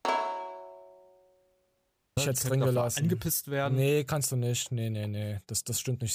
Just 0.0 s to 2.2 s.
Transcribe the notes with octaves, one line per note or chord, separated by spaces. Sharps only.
F#3 E4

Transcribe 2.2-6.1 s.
Ich hätte drin gelassen. Angepisst werden. Nee, kannst du nicht. Nee, nee, nee. Das, das stimmt nicht.